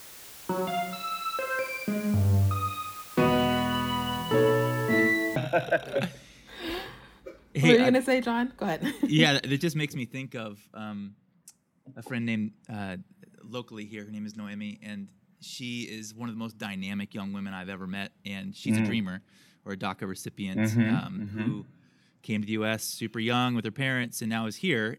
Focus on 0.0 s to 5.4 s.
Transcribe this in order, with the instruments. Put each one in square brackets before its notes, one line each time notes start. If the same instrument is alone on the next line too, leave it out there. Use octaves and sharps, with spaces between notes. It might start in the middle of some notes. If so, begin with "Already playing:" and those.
[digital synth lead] F#3
F5
E6
C5
D7
G#3
G2
D#6
[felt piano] E1 D#5 D#7 [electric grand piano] B3 F#4 [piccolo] B5
[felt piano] B2 D#4 [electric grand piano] A4 C#5
[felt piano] A3 E4 [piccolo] B6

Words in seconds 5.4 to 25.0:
are you gonna say, John? Go ahead. yeah, it just makes me think of um, a friend named uh, locally here. Her name is Noemi, and she is one of the most dynamic young women I've ever met. And she's a dreamer or a DACA recipient um, who came to the U.S. super young with her parents, and now is here.